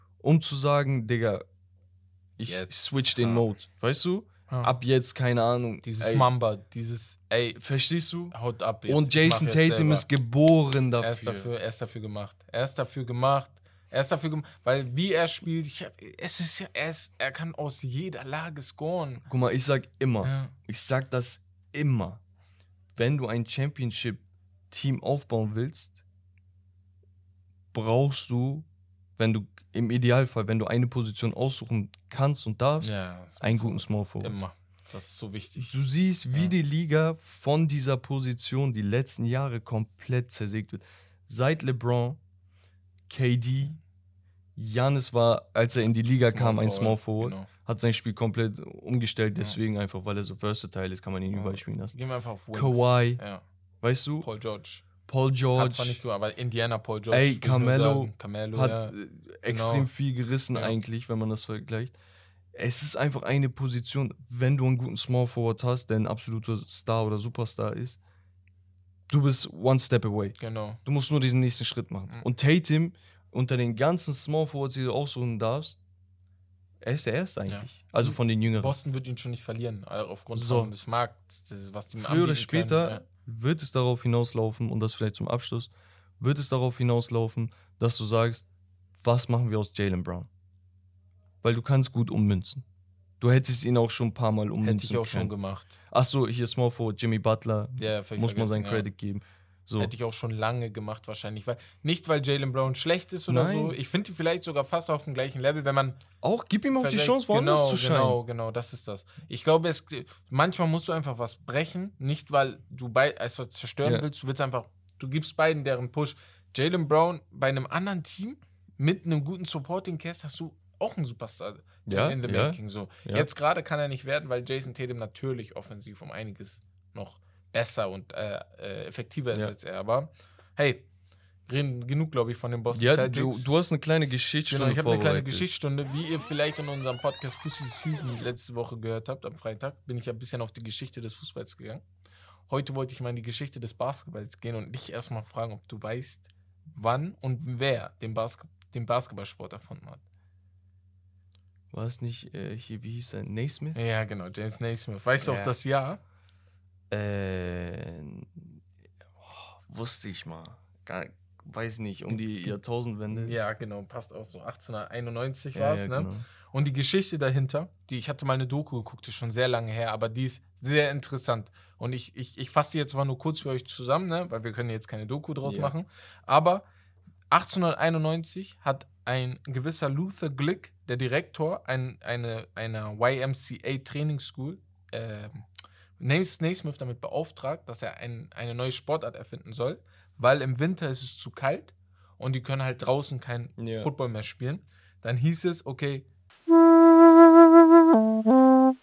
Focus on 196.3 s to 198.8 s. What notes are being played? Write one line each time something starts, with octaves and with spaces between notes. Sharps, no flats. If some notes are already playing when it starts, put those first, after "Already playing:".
E4
A3
A3
C4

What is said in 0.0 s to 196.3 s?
um zu sagen, Digga, ich Jetzt. switch den. Mode. Weißt du? Ja. Ab jetzt, keine Ahnung. Dieses ey, Mamba, dieses, ey, Verstehst du? haut ab. Jetzt, Und Jason Tatum selber. ist geboren Er ist dafür. dafür, er ist dafür gemacht. Er ist dafür gemacht. Er ist dafür gemacht, weil wie er spielt, hab, es ist ja, er, ist, er kann aus jeder Lage scoren. Guck mal, ich sag immer, Ja. ich sag das immer. Wenn du ein Championship-Team aufbauen willst, brauchst du, wenn du im Idealfall, wenn du eine Position aussuchen kannst und darfst, Ja, einen guten Small Forward. Immer. Das ist so wichtig. Du siehst, wie Ja. die Liga von dieser Position die letzten Jahre komplett zersägt wird. Seit LeBron, KD, Janis war, als er in die Liga kam, ein Small Forward, Genau. hat sein Spiel komplett umgestellt, Ja. deswegen einfach, weil er so versatile ist, kann man ihn Ja. überall spielen lassen. Gehen wir einfach auf Wings. Kawhi, Ja. weißt du, Paul George. Paul Hat George zwar nicht gemacht, aber Indiana Paul George. Ey, Carmelo. Carmelo, hat ja. äh, extrem Genau. viel gerissen Ja. eigentlich, wenn man das vergleicht. es ist einfach eine Position, wenn du einen guten Small Forward hast, der ein absoluter Star oder Superstar ist, du bist one step away. Genau. Du musst nur diesen nächsten Schritt machen. Mhm. Und Tatum, unter den ganzen Small Forwards, die du aussuchen darfst, er ist der Erste eigentlich. Also von den Jüngeren. Boston wird ihn schon nicht verlieren, aufgrund So. des Markts, was die Früher oder später können, wird es darauf hinauslaufen, und das vielleicht zum Abschluss, wird es darauf hinauslaufen, dass du sagst, was machen wir aus Jalen Brown? Weil du kannst gut ummünzen. Du hättest ihn auch schon ein paar Mal ummünzen Hätte ich auch schon können. gemacht. Achso, hier Small Forward, Jimmy Butler, Ja, muss man seinen vergessen, ja. Credit geben. So. Hätte ich auch schon lange gemacht, wahrscheinlich. Weil, nicht, weil Jalen Brown schlecht ist oder Nein. so. Ich finde ihn vielleicht sogar fast auf dem gleichen Level, wenn man. Auch, gib ihm auch die Chance, woanders genau, zu scheinen. Genau, genau, das ist das. Ich glaube, es, manchmal musst du einfach was brechen. Nicht, weil du bei, etwas zerstören Ja. willst. Du willst einfach. Du gibst beiden deren Push. Jalen Brown bei einem anderen Team mit einem guten Supporting Cast hast du auch einen Superstar Ja, in the ja, making. So. ja. Jetzt gerade kann er nicht werden, weil Jason Tatum natürlich offensiv um einiges noch besser und äh, äh, effektiver ist Ja. als er. Aber hey, reden genug, glaube ich, von den Boston Ja, Celtics. du, du hast eine kleine Geschichtsstunde Genau, ich habe eine kleine. Geschichtsstunde. Wie ihr vielleicht in unserem Podcast Fußball Season letzte Woche gehört habt, am Freitag, bin ich ja ein bisschen auf die Geschichte des Fußballs gegangen. Heute wollte ich mal in die Geschichte des Basketballs gehen und dich erstmal fragen, ob du weißt, wann und wer den, Basket den Basketballsport erfunden hat. War es nicht äh, hier, wie hieß er, Naismith? Ja, genau, James Naismith. Weißt du auch Ja. das Jahr? Äh, oh, wusste ich mal. Gar, weiß nicht, um die Jahrtausendwende. Ja, genau, passt auch so. 1891 Ja, war es, ja, ne? genau. Und die Geschichte dahinter, die ich hatte mal eine Doku geguckt, ist schon sehr lange her, aber die ist sehr interessant. Und ich, ich, ich fasse die jetzt mal nur kurz für euch zusammen, ne? weil wir können jetzt keine Doku draus Ja. machen. Aber 1891 hat ein gewisser Luther Glick, der Direktor ein, eine, einer YMCA Training School, Names- Naismith damit beauftragt, dass er ein, eine neue Sportart erfinden soll, weil im Winter ist es zu kalt und die können halt draußen kein Ja. Football mehr spielen. Dann hieß es, okay,